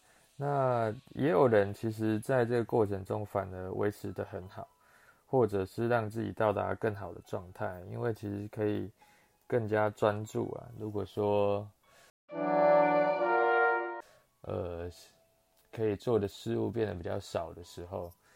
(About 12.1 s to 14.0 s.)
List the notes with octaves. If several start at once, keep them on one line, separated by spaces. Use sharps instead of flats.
E3 F#3 D4 D5
F4 F#4 A#4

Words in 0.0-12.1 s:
那也有人其实在这个过程中反而维持得很好，或者是让自己到达更好的状态，因为其实可以更加专注啊。如果说，